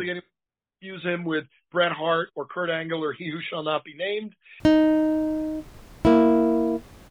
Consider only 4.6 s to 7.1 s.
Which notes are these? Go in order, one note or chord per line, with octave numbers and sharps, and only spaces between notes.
D#4
A#3 E4